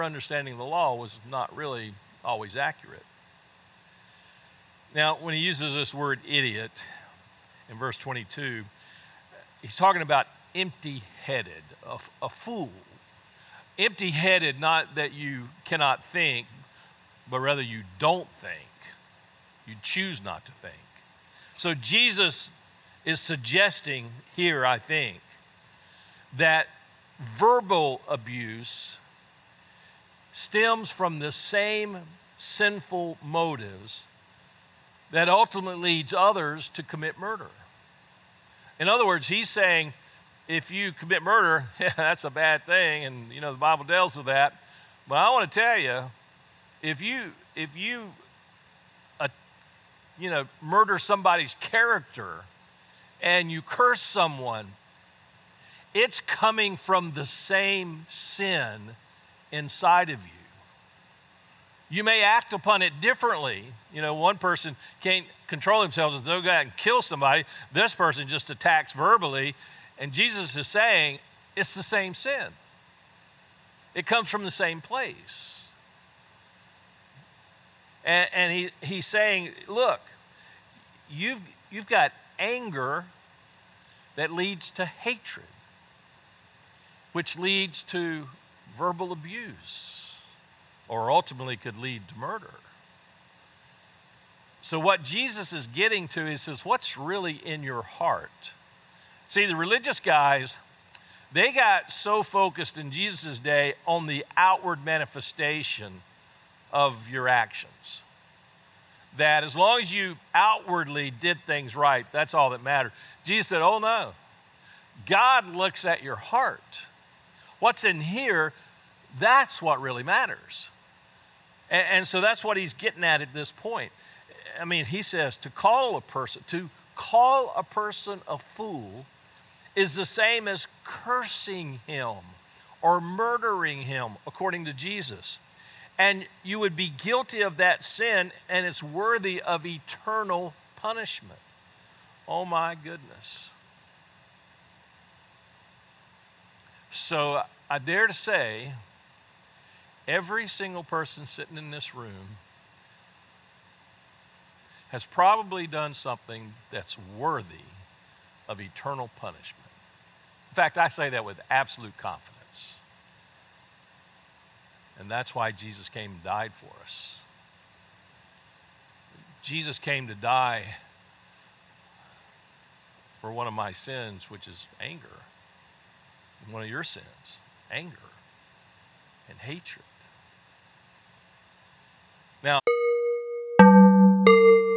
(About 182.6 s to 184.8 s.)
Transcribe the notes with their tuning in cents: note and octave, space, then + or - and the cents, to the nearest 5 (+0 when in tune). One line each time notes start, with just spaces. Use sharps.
A#4 +35
G3 -35
A#4 -40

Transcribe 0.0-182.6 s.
understanding of the law was not really always accurate. Now, when he uses this word idiot in verse 22, he's talking about empty headed, a, a fool. Empty headed, not that you cannot think, but rather you don't think. You choose not to think. So Jesus is suggesting here, I think, that verbal abuse stems from the same sinful motives that ultimately leads others to commit murder. In other words, he's saying if you commit murder, yeah, that's a bad thing, and you know the Bible deals with that. But I want to tell you, if you if you uh, you know murder somebody's character and you curse someone, it's coming from the same sin inside of you. You may act upon it differently. You know, one person can't control themselves and they'll go out and kill somebody. This person just attacks verbally. And Jesus is saying it's the same sin, it comes from the same place. And, and he, he's saying, look, you've, you've got anger that leads to hatred, which leads to verbal abuse or ultimately could lead to murder. So, what Jesus is getting to is says, What's really in your heart? See, the religious guys, they got so focused in Jesus' day on the outward manifestation of your actions that as long as you outwardly did things right, that's all that mattered. Jesus said, Oh no. God looks at your heart. What's in here, that's what really matters. And, and so that's what he's getting at at this point. I mean, he says to call a person, to call a person a fool is the same as cursing him or murdering him, according to Jesus. And you would be guilty of that sin, and it's worthy of eternal punishment. Oh my goodness. So I dare to say every single person sitting in this room has probably done something that's worthy of eternal punishment. In fact, I say that with absolute confidence. And that's why Jesus came and died for us. Jesus came to die for one of my sins, which is anger. One of your sins, anger and hatred. Now,